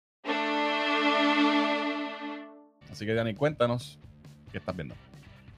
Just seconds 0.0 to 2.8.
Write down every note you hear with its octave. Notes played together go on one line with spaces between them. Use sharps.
A3 D4